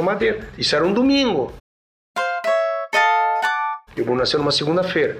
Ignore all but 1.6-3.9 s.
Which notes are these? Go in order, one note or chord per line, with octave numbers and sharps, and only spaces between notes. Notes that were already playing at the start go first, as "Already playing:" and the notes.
C5 F5
C#5 E5
A4 D#5 F5 A5
F#5 A5 D6